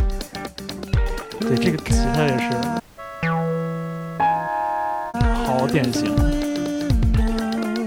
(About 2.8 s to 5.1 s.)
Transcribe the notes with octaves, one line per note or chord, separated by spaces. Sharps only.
C#5 E5
E3
D#4 F4 G#5